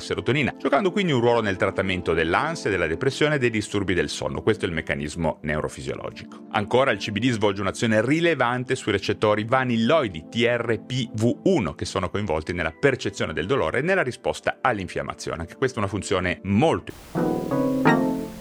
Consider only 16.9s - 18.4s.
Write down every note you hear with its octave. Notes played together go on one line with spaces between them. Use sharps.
D#1 D#3 F3 B3
C#3 C4 D#4 B4 C#5
D#3 F3 A3 A#3 D#4 A4 A#6